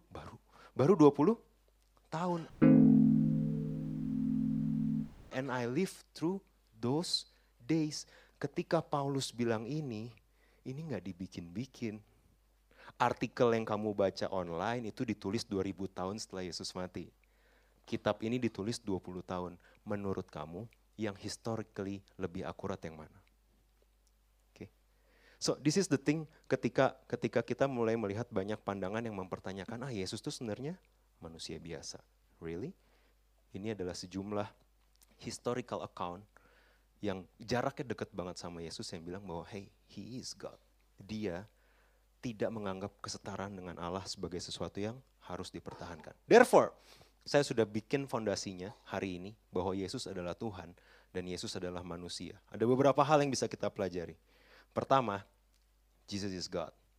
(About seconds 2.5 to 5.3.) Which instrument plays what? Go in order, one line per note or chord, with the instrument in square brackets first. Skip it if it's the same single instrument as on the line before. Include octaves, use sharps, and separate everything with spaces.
[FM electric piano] D#3 A3 C4